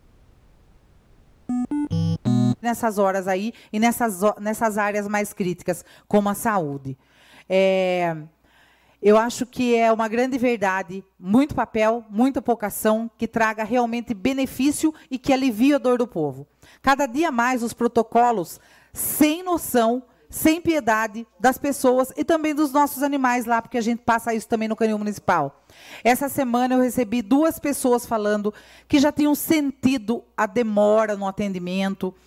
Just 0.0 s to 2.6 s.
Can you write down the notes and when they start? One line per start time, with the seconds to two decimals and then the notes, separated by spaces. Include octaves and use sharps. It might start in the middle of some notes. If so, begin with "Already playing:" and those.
1.49 B3
1.71 D4
1.91 G2 E3
2.25 B2 G#3 B3